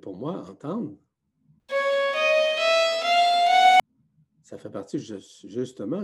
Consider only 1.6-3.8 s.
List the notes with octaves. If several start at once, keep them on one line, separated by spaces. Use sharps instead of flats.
C#5
D#5
E5
F5
F#5